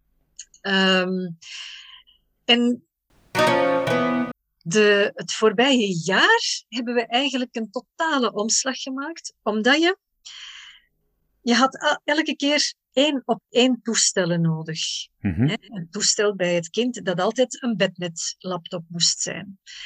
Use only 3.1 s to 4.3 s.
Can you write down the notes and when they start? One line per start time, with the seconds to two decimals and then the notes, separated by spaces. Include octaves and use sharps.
3.35 F#3 D4 D#4
3.47 F3 C#4 C#5
3.87 E3 B3